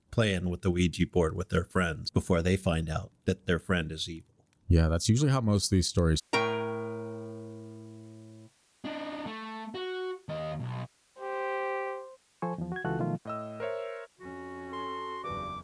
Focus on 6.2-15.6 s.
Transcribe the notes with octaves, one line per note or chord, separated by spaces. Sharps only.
A2 A#4 G5 A#5
D4 D#4
A3
F#4
D#2 D#5
B1
G4 C5
F3 A4 C5 G#5 C#6
E2 F3
F#4 G#6
C#2 E3 F4 F#4 A4 F#6
B2 D#3 F3 F#3 A3 F4
A2 D#5 E6
A#4 C5 C#5 E5
F2 C#4 F#4
A4 C6
F#1 E2 G2 D6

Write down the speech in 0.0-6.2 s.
playing with the Ouija board with their friends before they find out that their friend is evil. Yeah, that's usually how most of these stories